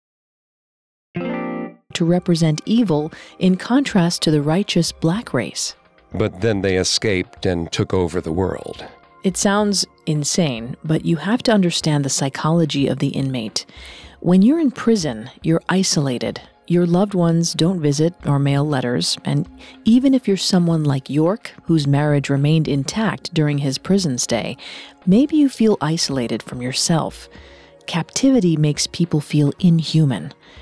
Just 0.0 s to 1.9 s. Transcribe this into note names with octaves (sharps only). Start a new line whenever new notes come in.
F3 A#3 C4 D4 G4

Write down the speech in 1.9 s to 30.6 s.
to represent evil in contrast to the righteous black race. But then they escaped and took over the world. It sounds insane, but you have to understand the psychology of the inmate. When you're in prison, you're isolated. Your loved ones don't visit or mail letters, and even if you're someone like York, whose marriage remained intact during his prison stay, maybe you feel isolated from yourself. Captivity makes people feel inhuman.